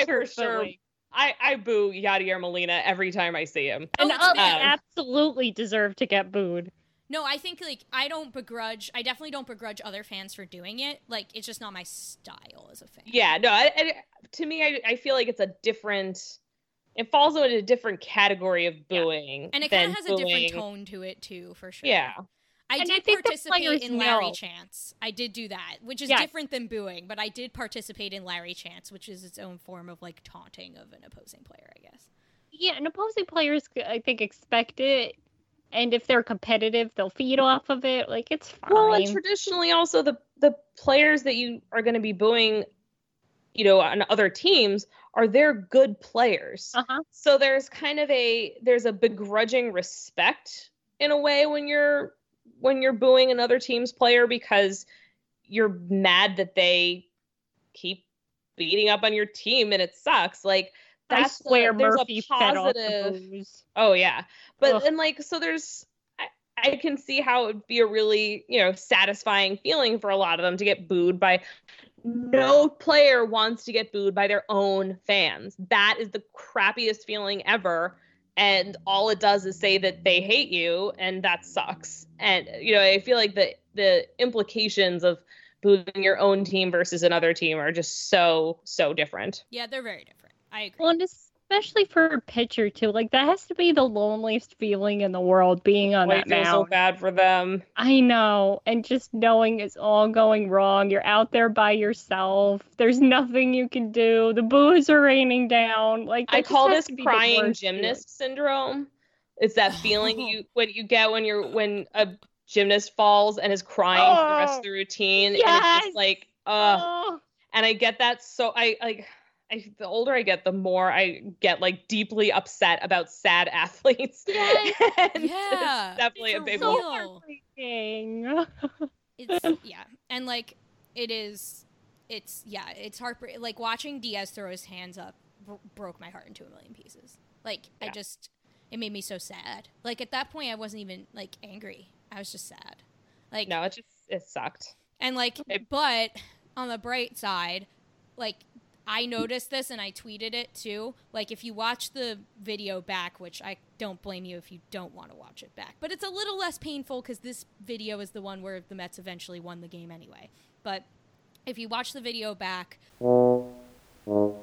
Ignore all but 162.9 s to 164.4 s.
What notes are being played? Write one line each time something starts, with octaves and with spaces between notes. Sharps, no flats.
B2
G#2